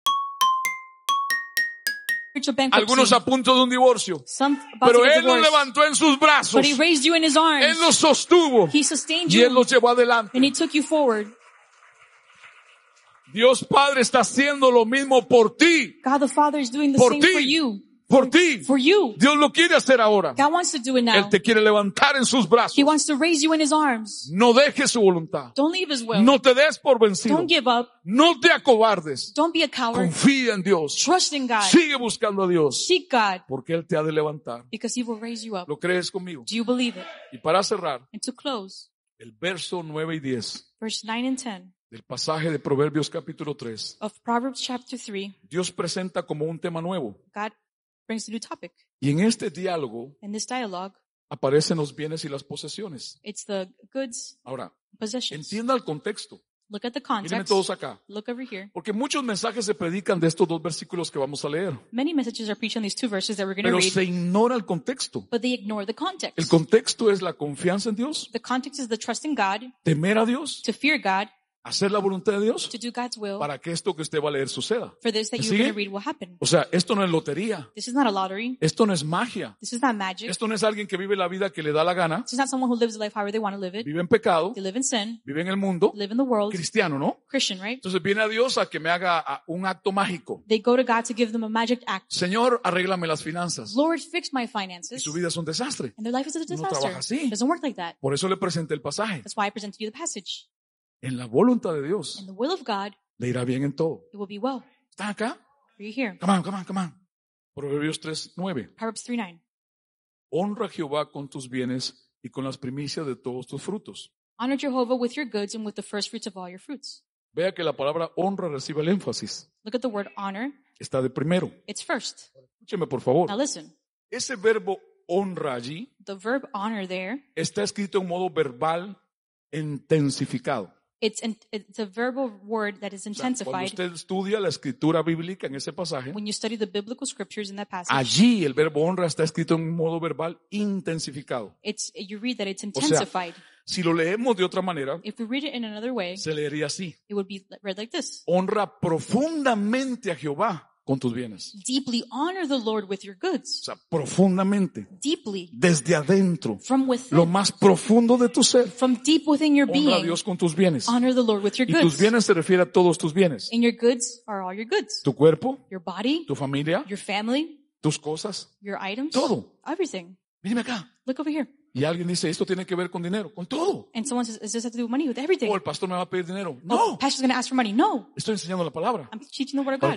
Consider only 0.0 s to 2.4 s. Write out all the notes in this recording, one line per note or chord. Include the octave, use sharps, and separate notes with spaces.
C#6
C6
C7
C#6
A#6
A#6
G#6
A#6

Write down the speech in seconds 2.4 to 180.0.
algunos a punto de un divorcio. Pero Él los levantó en sus brazos, But He raised you in His arms. Él los sostuvo He sustained y Él los llevó adelante. and He took you forward. Dios Padre está haciendo lo mismo por ti, God the Father is doing the Por same ti. for you. por ti. For you. Dios lo quiere hacer ahora. God wants to do it now. Él te quiere levantar en sus brazos. He wants to raise you in His arms. No dejes su voluntad. Don't leave His will. No te des por vencido. Don't give up. No te acobardes. Don't be a coward. Confía en Dios. Trust in God. Sigue buscando a Dios. Seek God Porque Él te ha de levantar. because He will raise you up. ¿Lo crees conmigo? Do you believe it? Y para cerrar, And to close, el verso 9 y 10 verse 9 and 10 del pasaje de Proverbios capítulo 3, of Proverbs chapter 3, Dios presenta como un tema nuevo. God brings a new topic. Y en este diálogo In this dialogue, aparecen los bienes y las posesiones. it's the goods, Ahora, possessions. entienda el contexto. Look at the Mírenme context. todos acá. Look over here. Porque muchos mensajes se predican de estos dos versículos que vamos a leer. Many messages are preached on these two verses that we're going to Pero read, se ignora el contexto. but they ignore the El context. contexto es la confianza en Dios, The context is the trust in God, temer a Dios, to fear God, hacer la voluntad de Dios will, para que esto que usted va a leer suceda. O sea, esto no es lotería, This is not a lottery. esto no es magia, This is not magic. esto no es alguien que vive la vida que le da la gana, This is not someone who lives life however they want to live it. vive en pecado, They live in sin, vive en el mundo, live in the world, cristiano, ¿no? Christian, right? Entonces viene a Dios a que me haga un acto mágico. They go to God to give them a magic act. Señor, arréglame las finanzas. Lord, fix my Y finances. su vida es un desastre. And their life is a No trabaja así. It doesn't work like that. Por eso le presenté el pasaje. En la voluntad de Dios In the will of God, le irá bien en todo. it will be well. ¿Están acá? Are you here? Come on, come on, come on. Proverbios 3, 9. Proverbs 3 9. Honra a Jehová con tus bienes y con las primicias de todos tus frutos. Honor Jehovah with your goods and with the first fruits of all your fruits. Vea que la palabra honra recibe el énfasis. Look at the word honor. Está de primero. It's first. Escúcheme, por favor. Now listen. Ese verbo honra allí The verb honor there, está escrito en modo verbal intensificado. It's, in, it's a verbal word that is O sea, cuando intensified. usted estudia la escritura bíblica en ese pasaje, When you study the biblical scriptures in that passage, allí el verbo honra está escrito en modo verbal intensificado. it's, you read that it's sea, intensified. Si lo leemos de otra manera, If we read it in another way, se leería así. it would be read like this. Honra profundamente a Jehová con tus bienes. Deeply honor the Lord with your O goods. sea, profundamente, Deeply. desde adentro, From lo más profundo de tu ser. From deep within your Honra a being. Dios con tus bienes. Honor the Lord with your Y tus goods. bienes se refiere a todos tus bienes. And your goods are all your goods. Tu cuerpo, Your body, tu familia, your family, tus cosas. your items. Todo. Everything. Mírame acá. Look over here. Y alguien dice, esto tiene que ver con dinero. Con todo. And someone says, does this have to do with money? With everything. O el pastor me va a pedir dinero. Oh, No. pastor's going to ask for money. No. Estoy enseñando la palabra. I'm teaching the word of Para God.